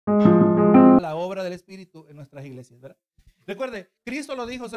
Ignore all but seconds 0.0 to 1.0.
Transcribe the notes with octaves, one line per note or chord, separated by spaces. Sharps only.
G#3
F3
F3
G#3
C4